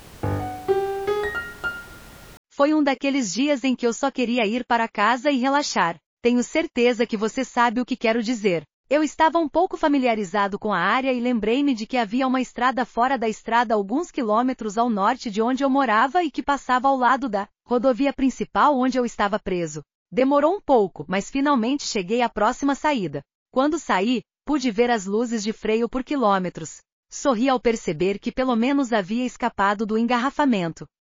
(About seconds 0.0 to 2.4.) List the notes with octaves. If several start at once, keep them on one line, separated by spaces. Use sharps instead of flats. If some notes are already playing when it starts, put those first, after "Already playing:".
G1
F#5
G4
G#4
A#6
F6
F6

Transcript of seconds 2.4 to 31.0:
Foi um daqueles dias em que eu só queria ir para casa e relaxar. Tenho certeza que você sabe o que quero dizer. Eu estava um pouco familiarizado com a área e lembrei-me de que havia uma estrada fora da estrada alguns quilômetros ao norte de onde eu morava e que passava ao lado da rodovia principal onde eu estava preso. Demorou um pouco, mas finalmente cheguei à próxima saída. Quando saí, pude ver as luzes de freio por quilômetros. Sorri ao perceber que pelo menos havia escapado do engarrafamento.